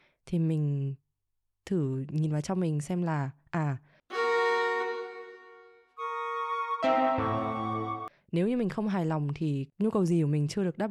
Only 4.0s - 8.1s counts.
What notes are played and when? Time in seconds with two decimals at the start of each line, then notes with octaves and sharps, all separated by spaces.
4.11 F#4 A#4
5.97 A#4 C#6 D#6
6.83 C4 D#4 E5 A#5
7.18 A2 F#5 C#6 D6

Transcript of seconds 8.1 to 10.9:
nếu như mình không hài lòng thì nhu cầu gì của mình chưa được đáp